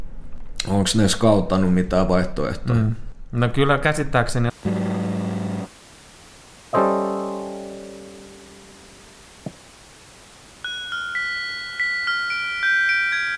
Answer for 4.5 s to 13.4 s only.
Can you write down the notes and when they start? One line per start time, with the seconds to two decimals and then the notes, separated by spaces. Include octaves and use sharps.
4.65 G#2 F#3 G3
6.73 G3 C#4 A4 C5 D#5 E5
10.64 F#6
10.92 F6
11.15 B6
11.80 B6
12.07 F6
12.30 D7
12.63 G6
12.89 D7
13.12 G#6